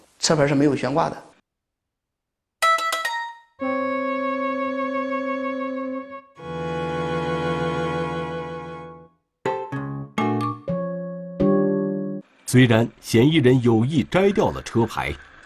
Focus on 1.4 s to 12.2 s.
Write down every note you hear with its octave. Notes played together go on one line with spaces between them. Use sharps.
E5
E5
E5
A#5
C4 C#5
E2 D3 F4 B4 G#5 C#6
G4 A4 C5 A5
C#2 C#3
A#2 A3 D4 F#4 G#5
C#6 D6
F3 C#5
D#3 G3 D4 F4 G4 C#5